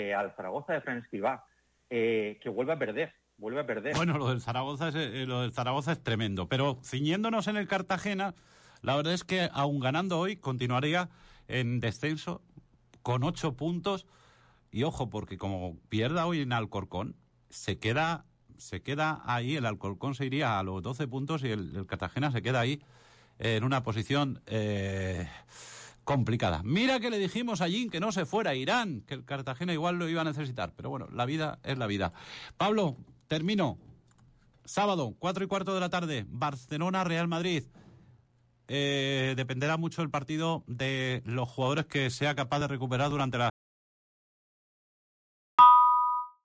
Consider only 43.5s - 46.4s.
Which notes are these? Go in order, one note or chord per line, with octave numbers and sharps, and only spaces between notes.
B5 D#6